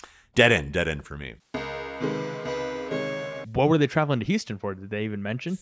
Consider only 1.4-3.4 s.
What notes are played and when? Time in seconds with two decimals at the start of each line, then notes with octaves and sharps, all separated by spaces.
1.54 C#2 A#4
1.99 C3 D#3 G#3 B4
2.45 C#2 B4
2.90 C3 D#3 G#3 C#5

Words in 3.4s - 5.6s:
what were they traveling to Houston for? Did they even mention?